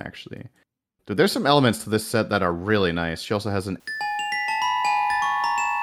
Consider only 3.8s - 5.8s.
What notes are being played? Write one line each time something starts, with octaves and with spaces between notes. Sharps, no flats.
A6
G#5
F7
B6
A5
B5
G#5
A6
C#6
A#5
E7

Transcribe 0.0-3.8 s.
actually dude there's some elements to this set that are really nice she also has an